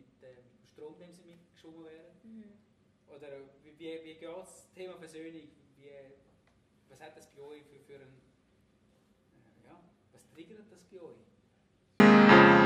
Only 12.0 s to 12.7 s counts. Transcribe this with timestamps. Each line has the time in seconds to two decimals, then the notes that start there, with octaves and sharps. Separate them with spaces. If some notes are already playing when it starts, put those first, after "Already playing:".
Already playing: F2 C3 D#3 G#3 A#3 C4
12.29 F2 C#3 F3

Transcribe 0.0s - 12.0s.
mit, äh, dem Strom, dem sie mitgeschwommen wären. Mhm. Oder wie, wie, wie geht das Thema Versöhnung? Wie, was hat das bei euch für, für ein, äh, ja, was triggert das bei euch?